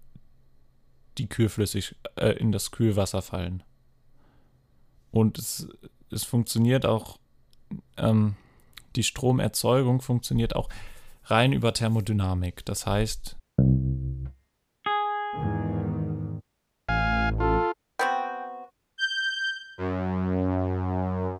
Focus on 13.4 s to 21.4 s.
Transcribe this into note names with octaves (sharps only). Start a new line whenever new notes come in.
C2
G#4
E2 G#2 D#3
A1 F5 G#5
F4 A4
B3 C4 F#4 G5
G6
F#2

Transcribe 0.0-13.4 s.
die Kühlflüssig, äh, in das Kühlwasser fallen. Und es, es funktioniert auch, ähm, die Stromerzeugung funktioniert auch rein über Thermodynamik. Das heißt,